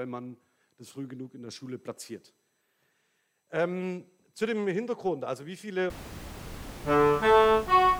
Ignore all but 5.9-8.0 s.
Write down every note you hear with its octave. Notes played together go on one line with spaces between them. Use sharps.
D3
A3
F#4